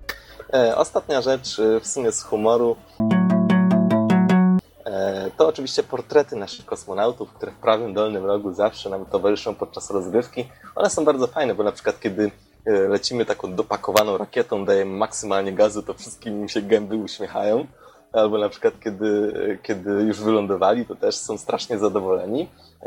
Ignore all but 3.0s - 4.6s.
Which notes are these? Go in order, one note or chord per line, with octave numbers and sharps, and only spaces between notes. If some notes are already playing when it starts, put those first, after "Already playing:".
Already playing: A2
F#3
A2
F#3
A2
A2
F#3
F#3